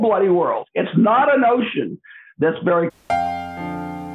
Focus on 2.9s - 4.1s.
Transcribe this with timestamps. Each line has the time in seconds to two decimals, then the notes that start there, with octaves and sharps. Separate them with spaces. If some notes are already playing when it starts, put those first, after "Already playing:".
3.10 F2 F5 G5
3.57 D3 F3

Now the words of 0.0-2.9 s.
bloody world. It's not a notion that's very